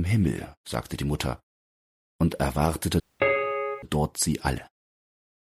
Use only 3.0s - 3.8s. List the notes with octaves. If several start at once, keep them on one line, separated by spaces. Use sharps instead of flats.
G#4 C#5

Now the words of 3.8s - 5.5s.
dort sie alle.